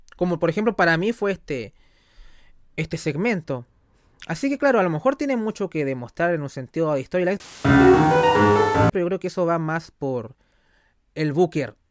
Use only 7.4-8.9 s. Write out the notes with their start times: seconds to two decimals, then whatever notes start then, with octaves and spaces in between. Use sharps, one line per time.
7.65 C#2
7.80 F#4
7.93 D#3
8.11 B4
8.23 A#5
8.35 G#2
8.55 A4
8.74 A1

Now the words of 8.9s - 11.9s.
pero yo creo que eso va más por el booker